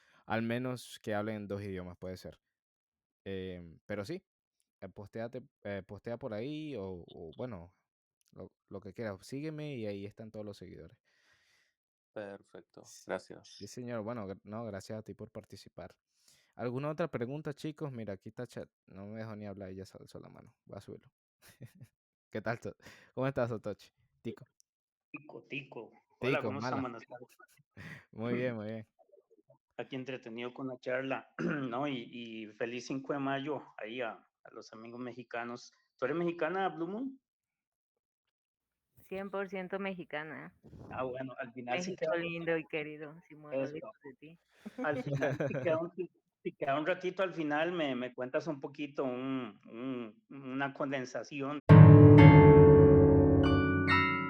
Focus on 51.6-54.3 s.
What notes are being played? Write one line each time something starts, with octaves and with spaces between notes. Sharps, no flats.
G1 F#2 A2 D3 D#3
D#2 A3 C#4 A4 C7
D6 F#6
B5 E6 F6 A#6 C7 C#7